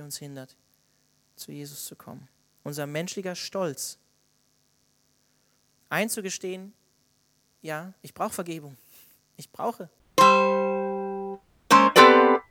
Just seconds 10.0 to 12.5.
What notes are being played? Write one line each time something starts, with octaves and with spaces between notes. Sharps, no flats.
G3 C5
G#3 A#3 C#4 C5
B3 C4 G4 A4 B4 D5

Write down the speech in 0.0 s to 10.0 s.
uns hindert, zu Jesus zu kommen. Unser menschlicher Stolz. Einzugestehen, ja, ich brauche Vergebung. Ich brauche